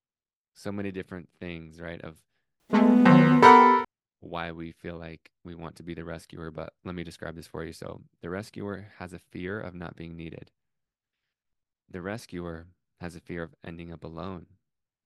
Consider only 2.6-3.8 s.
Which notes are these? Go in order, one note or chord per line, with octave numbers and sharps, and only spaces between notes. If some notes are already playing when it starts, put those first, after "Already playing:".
G#3 A3 B3
F2 D#3 F#3
G4 A4 A#4 F#5 B5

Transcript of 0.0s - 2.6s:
so many different things, right? Of